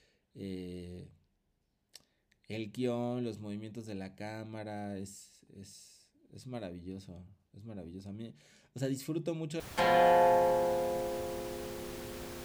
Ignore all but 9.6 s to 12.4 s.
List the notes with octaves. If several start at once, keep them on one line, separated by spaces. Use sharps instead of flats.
B2 F3 G#3 B3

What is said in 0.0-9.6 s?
eh, el guion, los movimientos de la cámara, es, es, es maravilloso, es maravilloso. A mí, o sea, disfruto mucho